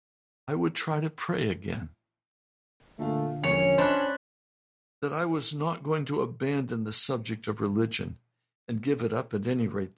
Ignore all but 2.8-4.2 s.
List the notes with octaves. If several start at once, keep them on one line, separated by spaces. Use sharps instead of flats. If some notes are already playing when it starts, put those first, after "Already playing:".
A#2 D3 A3 F5
E1 A#1 C#4 C#5
D4 C5 D#5 B5 F#6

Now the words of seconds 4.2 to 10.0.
That I was not going to abandon the subject of religion and give it up at any rate.